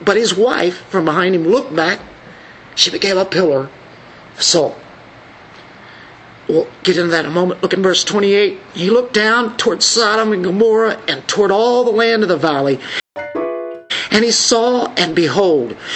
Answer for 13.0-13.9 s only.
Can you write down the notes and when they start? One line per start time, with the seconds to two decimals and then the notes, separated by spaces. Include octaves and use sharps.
13.16 D5 A#5 F#6 C7
13.35 F4 G#4 B4 E5 C#6 D6